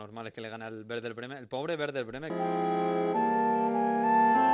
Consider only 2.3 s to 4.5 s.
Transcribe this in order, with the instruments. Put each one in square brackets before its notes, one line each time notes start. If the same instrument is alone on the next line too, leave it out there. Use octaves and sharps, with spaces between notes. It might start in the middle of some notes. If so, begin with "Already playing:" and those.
Already playing: [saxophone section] F3 G#3 C4 E4 G#4
[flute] G5
[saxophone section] E3 G3 A#3 [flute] A5
[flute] G#5
A5
[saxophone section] A2 F#3 A3 C4